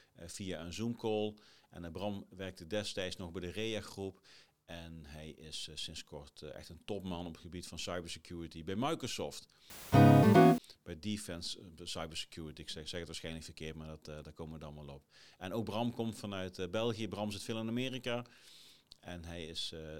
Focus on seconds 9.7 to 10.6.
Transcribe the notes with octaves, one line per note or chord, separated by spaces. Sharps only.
G#2 C#3 B3 D#4
A2 G3 A3
E3 A#3 B3 C#4 F#4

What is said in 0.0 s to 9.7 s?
uh, via een Zoom call. En uh, Bram werkte destijds nog bij de REA groep. En hij is sinds kort echt een topman op het gebied van cybersecurity bij Microsoft.